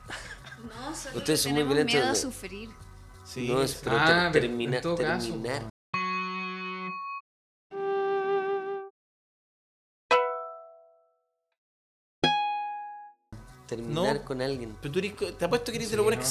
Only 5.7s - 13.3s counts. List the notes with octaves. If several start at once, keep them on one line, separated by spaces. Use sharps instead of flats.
F#3 C#6
G4
B4 E5 F#5
G#5